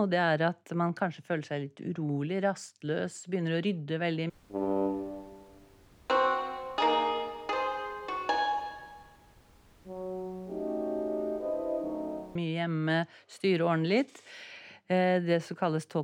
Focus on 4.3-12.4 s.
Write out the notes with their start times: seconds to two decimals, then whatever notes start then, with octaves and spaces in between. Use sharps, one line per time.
4.51 G2
6.10 C4 F#4
6.78 A#3 D#4 G#4
7.49 G#4 C5
8.08 F#4
8.29 G#5
9.86 F#3
10.48 A3 C#4 D#4 F#4 G4
11.39 D4 E4 B4 C5 D#5
11.80 D#3 F#3 A3 C#4 D#4